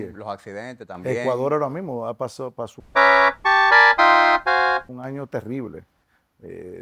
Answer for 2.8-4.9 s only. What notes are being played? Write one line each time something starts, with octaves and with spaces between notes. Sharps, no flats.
C#4 B4 C#5 E5 A#5 D6
G4 A5 C#6
A#4 D5 G#5 A5 B5
D#4 F4 E5 G5 C6 D#6
F#4 C5 F5 G#5